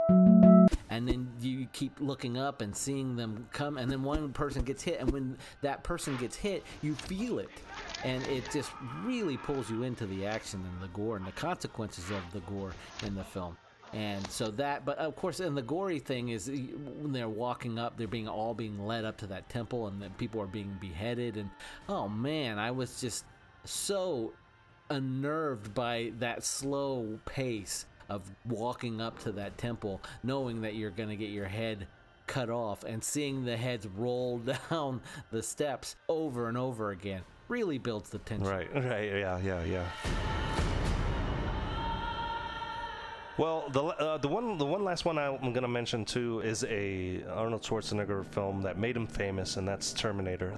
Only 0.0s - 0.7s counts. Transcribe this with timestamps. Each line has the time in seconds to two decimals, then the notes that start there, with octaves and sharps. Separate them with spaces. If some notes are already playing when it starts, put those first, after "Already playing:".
Already playing: E5
0.09 F#3
0.26 A3
0.43 F#3 E5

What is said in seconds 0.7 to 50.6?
and then you keep looking up and seeing them come, and then one person gets hit, and when that person gets hit, you feel it, and it just really pulls you into the action and the gore and the consequences of the gore in the film. And so that, but of course, and the gory thing is when they're walking up, they're being all being led up to that temple, and then people are being beheaded. And oh man, I was just so unnerved by that slow pace of walking up to that temple, knowing that you're going to get your head cut off and seeing the heads roll down the steps over and over again really builds the tension. Right, right, yeah, yeah, yeah. Well, the uh, the one the one last one I'm going to mention too is a Arnold Schwarzenegger film that made him famous, and that's Terminator.